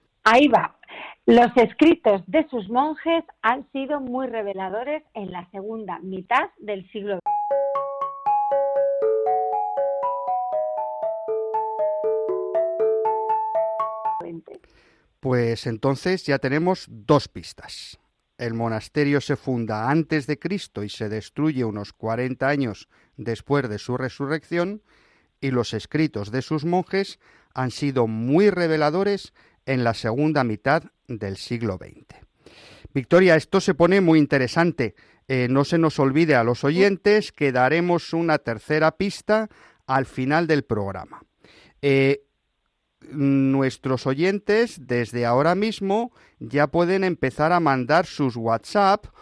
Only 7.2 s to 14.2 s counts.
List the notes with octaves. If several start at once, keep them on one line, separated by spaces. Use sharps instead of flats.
G#5
C#5
C#6
C#6
G#5
C#5
C#5
A4
F#5
G#5
C#5
B5
F#5
D#5
A5
E5
A4
A5
D#5
A4
F#4
E5
A4
A5
A5
E5
C#6
A5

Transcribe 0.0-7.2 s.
Ahí va. Los escritos de sus monjes han sido muy reveladores en la segunda mitad del siglo